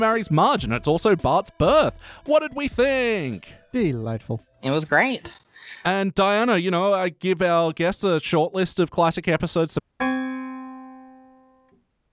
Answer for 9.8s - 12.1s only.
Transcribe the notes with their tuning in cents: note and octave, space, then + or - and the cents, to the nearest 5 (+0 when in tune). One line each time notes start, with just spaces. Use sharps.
C4 -10 G#5 -5 C#6 +25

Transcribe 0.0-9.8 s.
marries Marge, and it's also Bart's birth. What did we think? Delightful. It was great. And Diana, you know, I give our guests a short list of classic episodes to